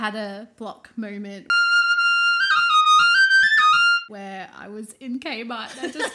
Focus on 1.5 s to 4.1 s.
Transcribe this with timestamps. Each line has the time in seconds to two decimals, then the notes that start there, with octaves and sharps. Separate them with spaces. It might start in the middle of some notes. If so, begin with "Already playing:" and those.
Already playing: F6
1.97 F6
2.40 G6
2.51 D#6
2.56 F6
2.70 D#6
2.84 D#6
2.99 F6
3.14 G6
3.29 G6
3.43 A6
3.58 D#6
3.73 F6